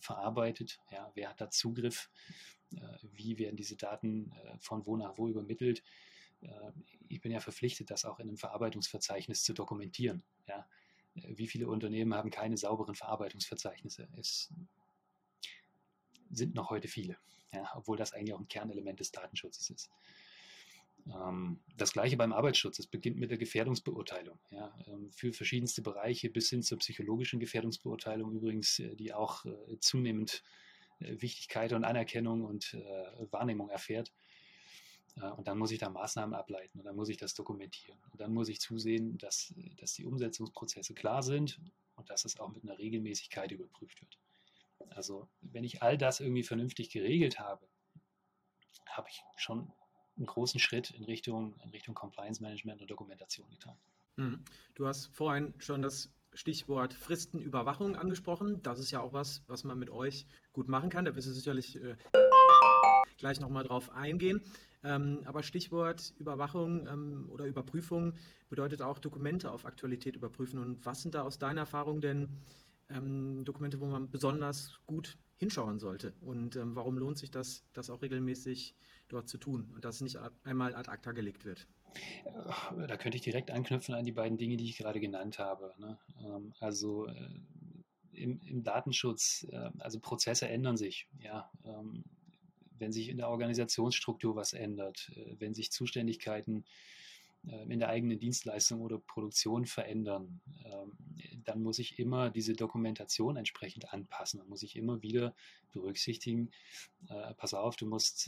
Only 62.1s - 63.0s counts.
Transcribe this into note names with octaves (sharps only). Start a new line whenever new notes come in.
C5
C6
D6
A#5
G5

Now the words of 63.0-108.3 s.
gleich nochmal drauf eingehen. Ähm, aber Stichwort Überwachung ähm, oder Überprüfung bedeutet auch Dokumente auf Aktualität überprüfen. Und was sind da aus deiner Erfahrung denn ähm, Dokumente, wo man besonders gut hinschauen sollte? Und ähm, warum lohnt sich das, das auch regelmäßig dort zu tun und dass es nicht einmal ad acta gelegt wird? Da könnte ich direkt anknüpfen an die beiden Dinge, die ich gerade genannt habe. Ne? Ähm, also äh, im, im, Datenschutz, äh, also Prozesse ändern sich. Ja, ähm, wenn sich in der Organisationsstruktur was ändert, äh, wenn sich Zuständigkeiten äh, in der eigenen Dienstleistung oder Produktion verändern, ähm, dann muss ich immer diese Dokumentation entsprechend anpassen. Dann muss ich immer wieder berücksichtigen, äh, pass auf, du musst